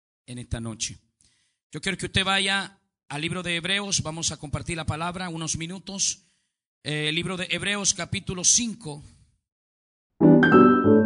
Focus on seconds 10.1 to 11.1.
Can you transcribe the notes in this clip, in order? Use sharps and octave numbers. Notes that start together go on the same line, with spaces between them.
E3 G3 B3 D4
G6
B2 G3 B3 D4 E6
A2 A3 D4